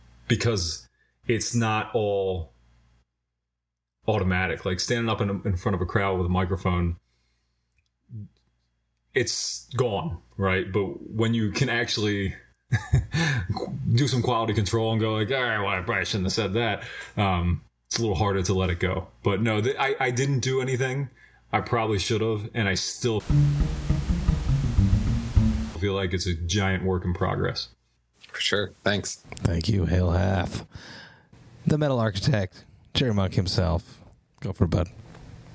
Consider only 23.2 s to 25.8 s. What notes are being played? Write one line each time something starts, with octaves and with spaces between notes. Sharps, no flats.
D3
D#3
D#3
F3
D#3
C3
A#2
G2
A2
A#2
A2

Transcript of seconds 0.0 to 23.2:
Because it's not all, automatic. Like standing up in, in front of a crowd with a microphone, it's gone, right? But when you can actually do some quality control and go like, all right, well, I probably shouldn't have said that. Um, it's a little harder to let it go. But no, th- I, I didn't do anything. I probably should have, and I still